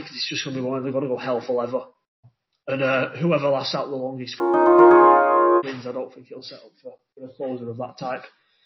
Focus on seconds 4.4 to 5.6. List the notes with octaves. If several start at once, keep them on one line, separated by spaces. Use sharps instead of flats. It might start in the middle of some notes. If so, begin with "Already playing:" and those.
Already playing: C#4 F4 A#4
D#4
C#4 F4
F4 A#4
G#4 C#5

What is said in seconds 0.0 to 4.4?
it's just going to be one they're going to go hell for leather. And uh, whoever lasts out the longest